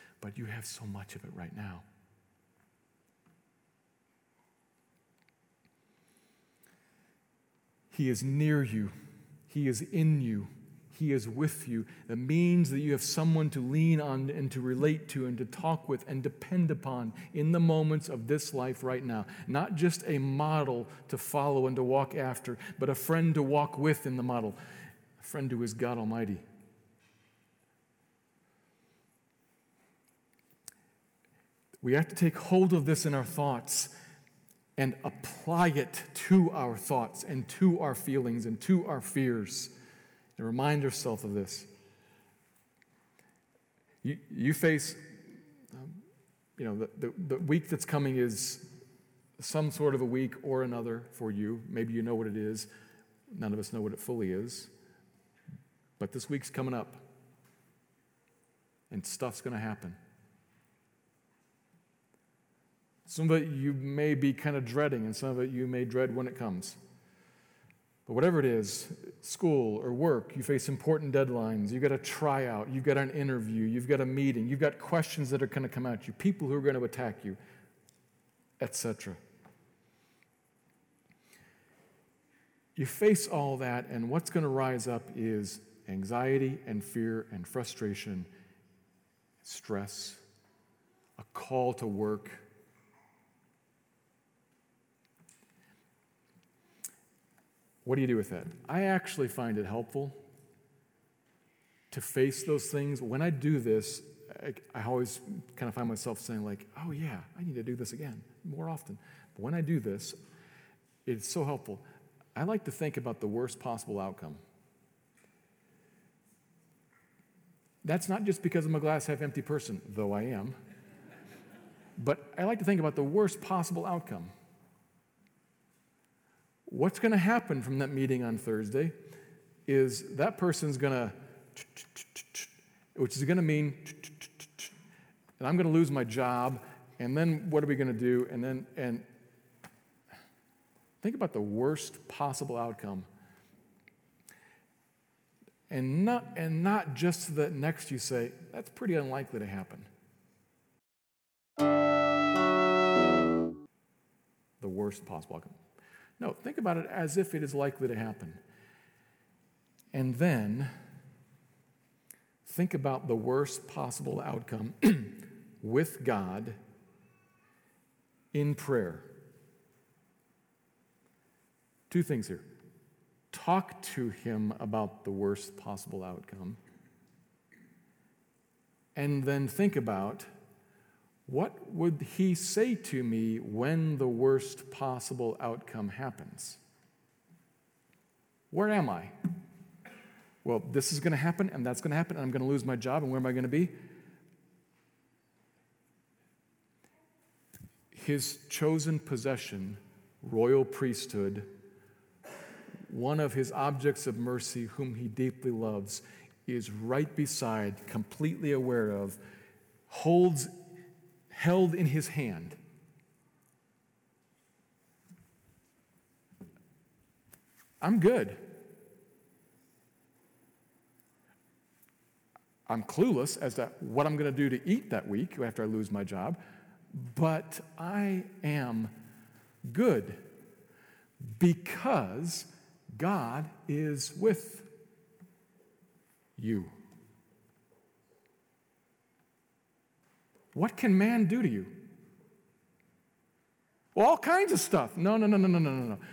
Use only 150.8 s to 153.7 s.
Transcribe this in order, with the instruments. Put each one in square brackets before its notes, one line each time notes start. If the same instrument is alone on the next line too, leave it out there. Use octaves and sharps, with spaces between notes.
[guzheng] G2 D3 [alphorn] D4 [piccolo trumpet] E5
[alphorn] F#3 [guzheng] F#4
[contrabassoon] E2